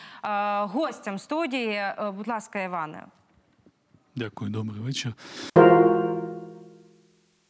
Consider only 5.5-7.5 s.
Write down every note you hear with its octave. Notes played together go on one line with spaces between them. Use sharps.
E3 G#3 F4 F#4 A#4 C5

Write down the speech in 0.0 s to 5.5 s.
е, гостям студії. Е, будь ласка, Іване. Дякую, добрий вечір.